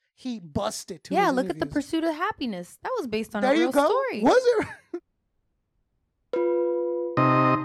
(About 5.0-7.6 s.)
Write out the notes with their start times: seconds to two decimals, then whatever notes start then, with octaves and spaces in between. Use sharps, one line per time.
6.33 F4 B4
7.17 C3 D#4 D#5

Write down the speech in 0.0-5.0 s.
He busted to. yeah, his look at the pursuit of happiness. That was based on There a you real go. story. Was it?